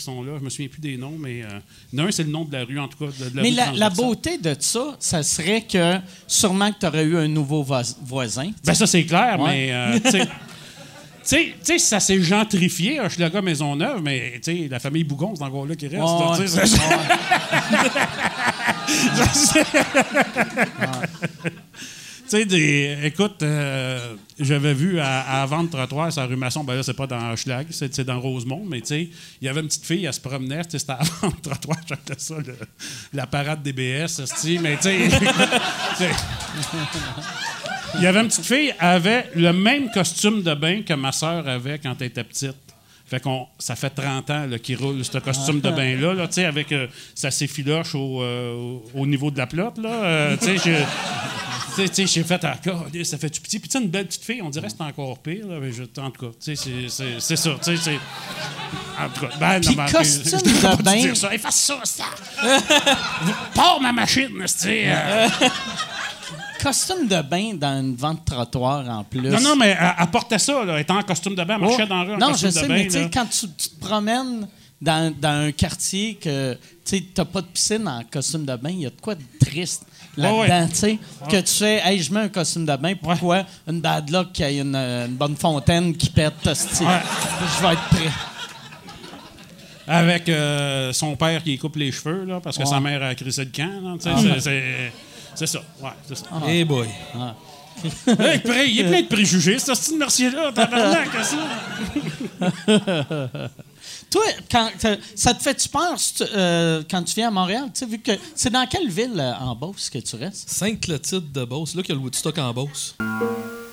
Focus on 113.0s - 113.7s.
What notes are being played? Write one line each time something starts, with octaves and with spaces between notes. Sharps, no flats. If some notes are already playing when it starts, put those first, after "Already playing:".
Already playing: A2 F6
A#3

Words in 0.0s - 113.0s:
sont là. Je me souviens plus des noms, mais. Euh, l'un, c'est le nom de la rue, en tout cas. De, de la Mais la, beauté de ça, ça serait que sûrement que tu aurais eu un nouveau vo- voisin. Ben, ça, c'est clair, Ouais. mais. euh, tu sais- ça s'est gentrifié, Hochelaga Maisonneuve, mais tu sais, la famille Bougon, c'est encore là qui reste. Ouais, sais, des. Écoute, euh, j'avais vu à, à Vente Trottoir, sur la rue Masson, ben là, c'est pas dans Hochelag, c'est c'est dans Rosemont, mais tu sais, il y avait une petite fille, elle se promenait, c'était à Vente Trottoir, j'appelais ça le- la parade des BS, mais tu sais, il y avait une petite fille, elle avait le même costume de bain que ma sœur avait quand elle était petite. Fait qu'on, ça fait 30 ans là, qu'il roule ce costume de bain-là, là, tu sais, avec euh, sa s'effiloche au, euh, au- au niveau de la plotte, là. euh, tu sais, j'ai- fait encore, ça fait du petit? Puis une belle petite fille, on dirait que c'est encore pire, là, mais je, en tout cas, c'est- c'est- c'est ça, tu sais, c'est... En tout cas, ben, Puis non, mais, costume je de bain. dire ça. Hey, fasse ça, ça! Pars ma machine, tu sais. euh. Costume de bain dans une vente trottoir en plus. Non, non, mais elle, elle portait ça, là. Était en costume de bain, marchait dans la rue en Non, costume je sais, de bain. mais tu sais, là. quand tu, tu te promènes dans, dans un quartier que tu n'as pas de piscine en costume de bain, il y a de quoi de triste là-dedans, sais. Que tu fais, hey, je mets un costume de bain, pourquoi une bad luck ait une, euh, une bonne fontaine qui pète? Ouais. Je vais être prêt. Avec euh, son père qui coupe les cheveux, là, parce que sa mère a crissé le camp, là, sais, c'est- ça, ouais, c'est ça. Hey boy. Hey, pré- il est plein de préjugés, ce style Mercier-là, tabarnak, ça. Toi, quand, ça te fait-tu peur euh, quand tu viens à Montréal? Tu sais, vu que c'est dans quelle ville euh, en Beauce que tu restes? Sainte-Clotilde de Beauce. Là qu'il y a le Woodstock en Beauce.